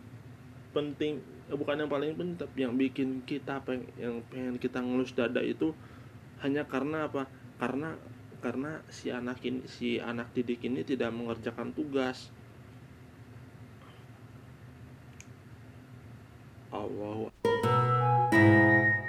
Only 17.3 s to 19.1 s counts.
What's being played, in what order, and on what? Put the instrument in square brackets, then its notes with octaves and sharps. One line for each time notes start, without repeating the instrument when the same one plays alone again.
[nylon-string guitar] A#4 [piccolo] B5
[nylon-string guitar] B2 [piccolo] E6
[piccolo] G#5
[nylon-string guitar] G#2 B2 E4 [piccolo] A#6